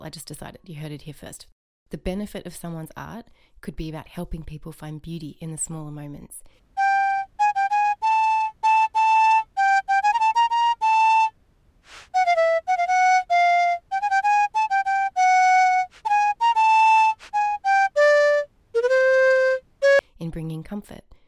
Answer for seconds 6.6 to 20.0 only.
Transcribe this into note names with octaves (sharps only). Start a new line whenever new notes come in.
G5
G#5
G5
G#5
A5
A5
A5
G5
G5
G#5
A#5
A5
A#5
A#5
A5
F#5
F5
E5
F#5
F5
F#5
F5
G5
G#5
G5
G#5
A5
G5
G5
F#5
A5
G#5
A#5
A5
G#5
G5
D5
A#4
B4
C5
C#5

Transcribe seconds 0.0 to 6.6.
I just decided. You heard it here first. The benefit of someone's art could be about helping people find beauty in the smaller moments,